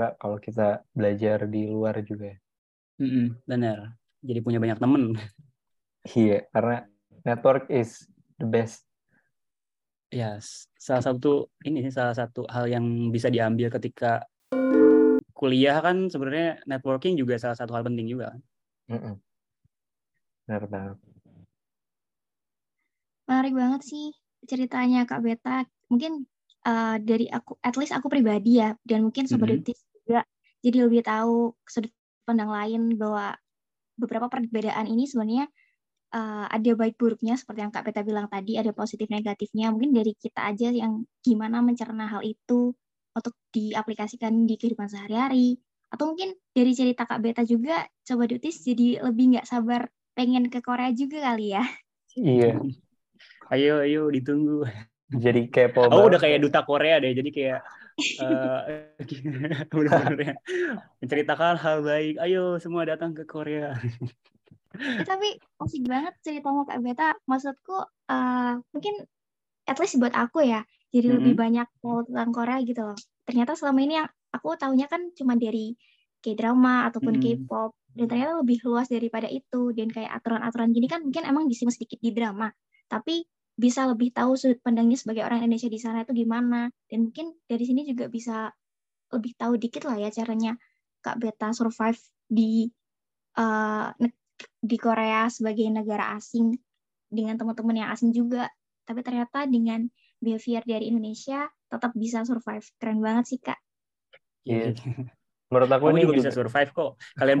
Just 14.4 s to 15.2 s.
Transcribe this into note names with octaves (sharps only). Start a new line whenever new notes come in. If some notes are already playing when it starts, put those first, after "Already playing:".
C4 C5
D#4 A4
C4